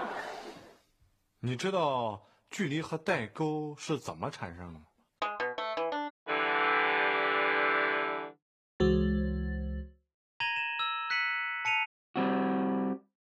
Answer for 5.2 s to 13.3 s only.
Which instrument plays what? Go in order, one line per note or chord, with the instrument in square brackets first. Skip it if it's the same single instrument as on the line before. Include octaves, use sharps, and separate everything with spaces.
[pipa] G#3
B2
A3
E3
D4
[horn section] D3 E3 G3
[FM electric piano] C#2 E3 G#3 F#4 C5 A6
[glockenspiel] A#5 G#6 A#6 D#7 F#7 G7
E7
E6
F#6 B6 C#7 D#7 F#7
A5 C#7 D#7 F7
[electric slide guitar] G3 C4 F#4